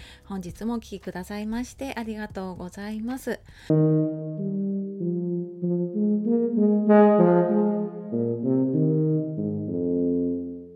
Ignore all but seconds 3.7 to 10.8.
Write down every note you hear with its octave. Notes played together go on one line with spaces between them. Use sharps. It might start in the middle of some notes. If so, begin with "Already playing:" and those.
Already playing: D#3
G3
F3
F3
G#3
A#3
G#3
G#3
F3
G#3
A#2
C3
D#3
G#2
F2